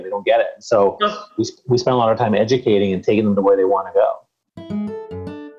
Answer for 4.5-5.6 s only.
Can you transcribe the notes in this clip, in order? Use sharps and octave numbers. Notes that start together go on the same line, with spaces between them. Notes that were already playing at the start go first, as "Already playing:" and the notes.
E4
G#3
A4
F#2
D4